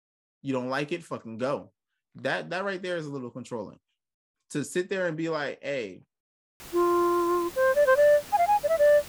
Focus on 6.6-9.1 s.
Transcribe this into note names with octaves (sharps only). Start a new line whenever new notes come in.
F4
C5
D5
C5
D5
G#5
F5
G#5
D5
E5
D5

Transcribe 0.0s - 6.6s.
You don't like it, fucking go. That that right there is a little controlling. To sit there and be like, hey,